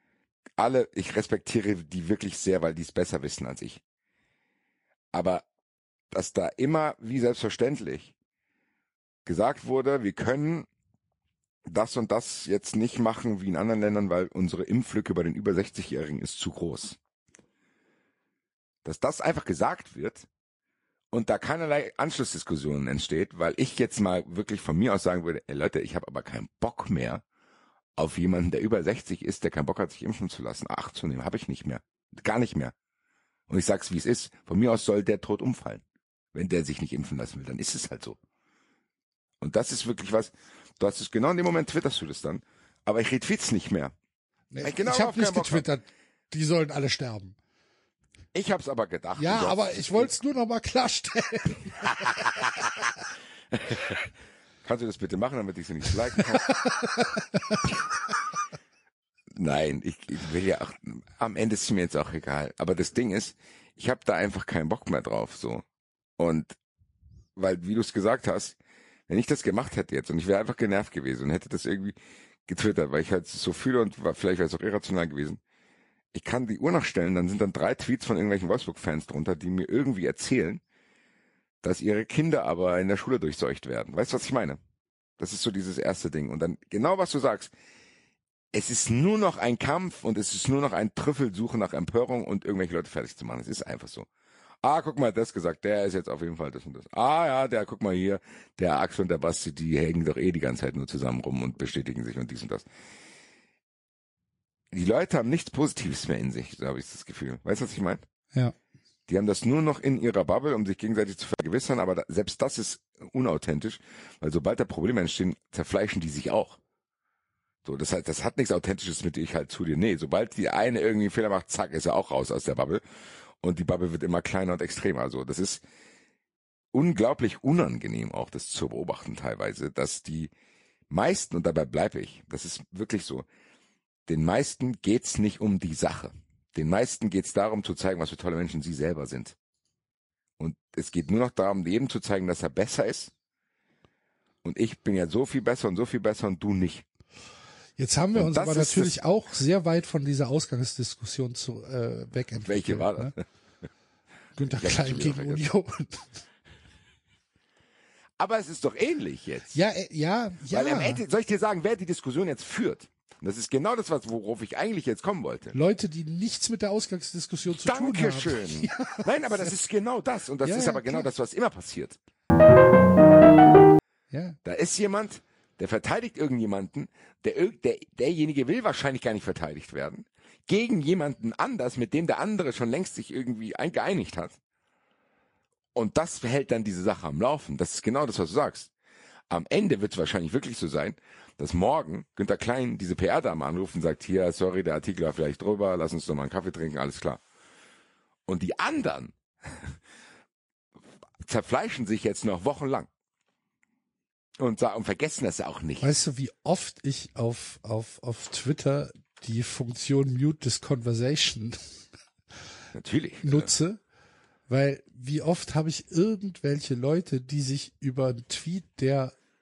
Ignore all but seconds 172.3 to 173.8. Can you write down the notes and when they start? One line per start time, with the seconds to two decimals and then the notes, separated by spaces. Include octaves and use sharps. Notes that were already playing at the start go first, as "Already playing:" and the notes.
Already playing: E2
172.40 D#5
172.48 B2
172.56 C5
172.72 F#2 C5
172.97 D#3 D#5
173.11 D#5
173.21 D#3 E5
173.38 F#5
173.46 D#3
173.54 G4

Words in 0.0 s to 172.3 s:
alle, ich respektiere die wirklich sehr, weil die es besser wissen als ich. Aber dass da immer, wie selbstverständlich, gesagt wurde, wir können das und das jetzt nicht machen wie in anderen Ländern, weil unsere Impflücke bei den über 60-Jährigen ist zu groß. Dass das einfach gesagt wird und da keinerlei Anschlussdiskussionen entsteht, weil ich jetzt mal wirklich von mir aus sagen würde, ey Leute, ich habe aber keinen Bock mehr, auf jemanden, der über 60 ist, der keinen Bock hat, sich impfen zu lassen, Acht zu nehmen, habe ich nicht mehr. Gar nicht mehr. Und ich sag's, wie es ist. Von mir aus soll der tot umfallen. Wenn der sich nicht impfen lassen will, dann ist es halt so. Und das ist wirklich was, du hast es genau in dem Moment twitterst du das dann, aber ich retweet's nicht mehr. Nee, Ey, genau, ich habe nicht keinen Bock getwittert. Die sollen alle sterben. Ich hab's aber gedacht. Ja, aber ich wollte es nur noch mal klarstellen. Kannst du das bitte machen, damit ich sie nicht liken kann? Nein, ich, ich will ja auch, am Ende ist es mir jetzt auch egal. Aber das Ding ist, ich habe da einfach keinen Bock mehr drauf, so. Und, weil, wie du es gesagt hast, wenn ich das gemacht hätte jetzt und ich wäre einfach genervt gewesen und hätte das irgendwie getwittert, weil ich halt so fühle und war, vielleicht wäre es auch irrational gewesen. Ich kann die Uhr nachstellen, dann sind dann drei Tweets von irgendwelchen Wolfsburg-Fans drunter, die mir irgendwie erzählen, dass ihre Kinder aber in der Schule durchseucht werden. Weißt du, was ich meine? Das ist so dieses erste Ding. Und dann genau was du sagst. Es ist nur noch ein Kampf und es ist nur noch ein Trüffelsuche nach Empörung und irgendwelche Leute fertig zu machen. Es ist einfach so. Ah, guck mal, das gesagt, der ist jetzt auf jeden Fall das und das. Ah ja, der, guck mal hier, der Axel und der Basti, die hängen doch eh die ganze Zeit nur zusammen rum und bestätigen sich und dies und das. Die Leute haben nichts Positives mehr in sich, so habe ich das Gefühl. Weißt du, was ich meine? Ja. Die haben das nur noch in ihrer Bubble, um sich gegenseitig zu vergewissern, aber da, selbst das ist unauthentisch, weil sobald da Probleme entstehen, zerfleischen die sich auch. So, das heißt, das hat nichts Authentisches mit ich halt zu dir. Nee, sobald die eine irgendwie einen Fehler macht, zack, ist er auch raus aus der Bubble. Und die Bubble wird immer kleiner und extremer. So, das ist unglaublich unangenehm auch, das zu beobachten teilweise, dass die meisten, und dabei bleibe ich, das ist wirklich so, den meisten geht's nicht um die Sache. Den meisten geht's darum zu zeigen, was für tolle Menschen sie selber sind. Und es geht nur noch darum, jedem zu zeigen, dass er besser ist. Und ich bin ja so viel besser und so viel besser und du nicht. Jetzt haben wir Und uns das aber natürlich das- auch sehr weit von dieser Ausgangsdiskussion zu äh, wegentwickelt. Welche war das? Ne? Günther Ich hab's Klein gegen. Union. Aber es ist doch ähnlich jetzt. Ja, äh, ja, ja. Weil am Ende, soll ich dir sagen, wer die Diskussion jetzt führt? Und das ist genau das, was, worauf ich eigentlich jetzt kommen wollte. Leute, die nichts mit der Ausgangsdiskussion zu tun haben. Dankeschön. Nein, aber das ist genau das. Und das Ja, ist ja, aber genau klar. das, was immer passiert.